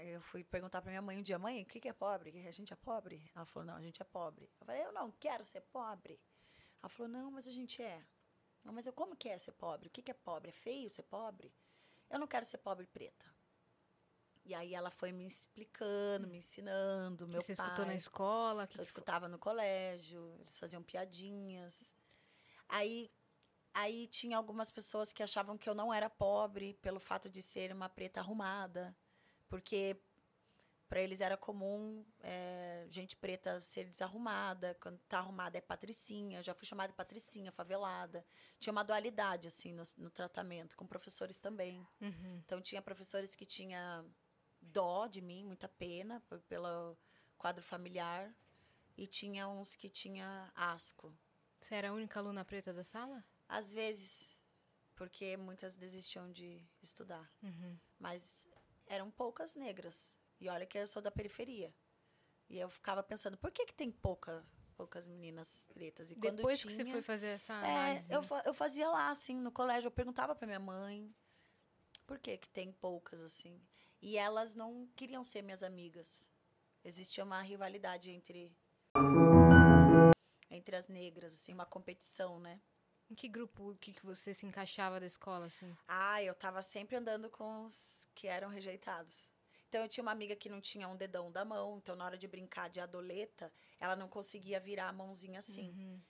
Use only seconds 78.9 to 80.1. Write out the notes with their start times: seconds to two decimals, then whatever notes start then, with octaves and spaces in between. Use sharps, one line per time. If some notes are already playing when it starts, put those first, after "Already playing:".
78.95 C#3 D6
79.14 E3
79.33 E2
79.51 E2 F#6
79.69 C#3
79.89 E3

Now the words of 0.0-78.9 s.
Eu fui perguntar para minha mãe um dia, mãe, o que que é pobre? Que a gente é pobre? Ela falou, não, a gente é pobre. Eu falei, eu não quero ser pobre. Ela falou, não, mas a gente é. Não, mas eu, como que é ser pobre? O que que é pobre? É feio ser pobre? Eu não quero ser pobre preta. E aí ela foi me explicando, me ensinando, meu Você pai. escutou na escola? Que Eu que foi? escutava no colégio, eles faziam piadinhas. Aí, aí tinha algumas pessoas que achavam que eu não era pobre pelo fato de ser uma preta arrumada, porque para eles era comum é, gente preta ser desarrumada, quando tá arrumada é patricinha. Já fui chamada de patricinha, favelada. Tinha uma dualidade assim no, no tratamento, com professores também. Uhum. Então tinha professores que tinha dó de mim, muita pena por- pelo quadro familiar, e tinha uns que tinha asco. Você era a única aluna preta da sala? Às vezes, porque muitas desistiam de estudar, Uhum. mas eram poucas negras. E olha que eu sou da periferia. E eu ficava pensando, por que que tem pouca poucas meninas pretas? E quando Depois que tinha, você foi fazer essa É, análise. eu, fa- eu fazia lá, assim, no colégio. Eu perguntava pra minha mãe por que que tem poucas, assim. E elas não queriam ser minhas amigas. Existia uma rivalidade entre,